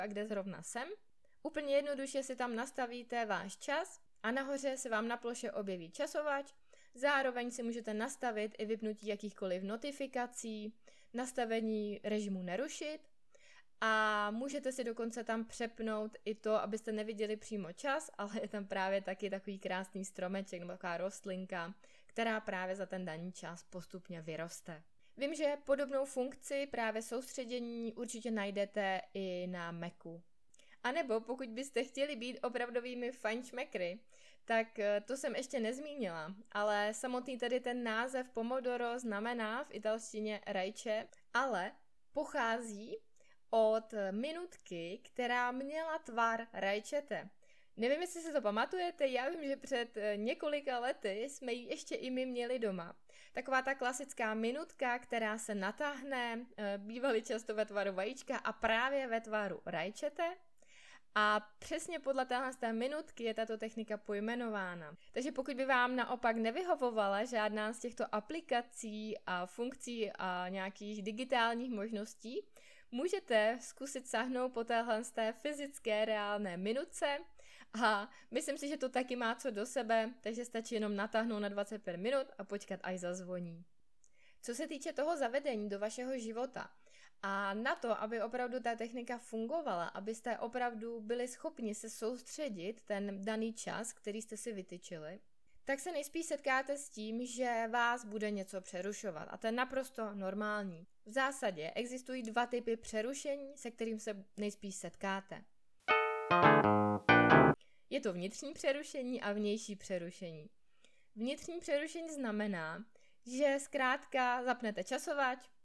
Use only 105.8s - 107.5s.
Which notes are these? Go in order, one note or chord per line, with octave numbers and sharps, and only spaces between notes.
A4 D#5 F#5
F3 D#5
D3 E3 A3 G#4
G#2
A#1 D4 B4 F#5 G5
D2 C3 D#3 E3 E4 B4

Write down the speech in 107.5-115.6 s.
Je to vnitřní přerušení a vnější přerušení. Vnitřní přerušení znamená, že zkrátka zapnete časovač,